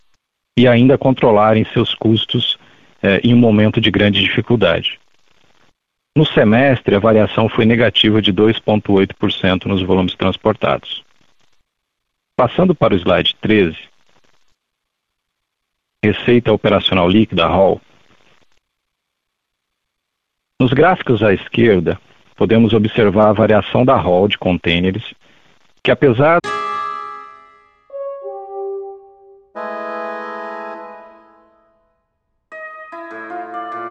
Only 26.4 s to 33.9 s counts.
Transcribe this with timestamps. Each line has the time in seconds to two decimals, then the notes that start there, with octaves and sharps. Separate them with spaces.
26.44 G#4 D5 E5
27.91 C#5
28.23 G4
29.55 G#3 A3 E4 B4 D#5 G#5
32.52 D#5
32.92 E4
33.11 A2
33.30 F4
33.54 D5
33.72 A#2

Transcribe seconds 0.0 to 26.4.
e ainda controlarem seus custos eh, em um momento de grande dificuldade. No semestre, a variação foi negativa de 2,8% nos volumes transportados. Passando para o slide 13, receita operacional líquida, ROL. Nos gráficos à esquerda, podemos observar a variação da ROL de containers, que apesar